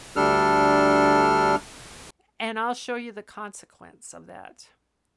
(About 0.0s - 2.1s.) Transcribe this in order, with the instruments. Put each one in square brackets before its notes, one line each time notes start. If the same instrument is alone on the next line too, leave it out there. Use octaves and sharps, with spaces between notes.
[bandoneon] D2 G3 D4 A4 F6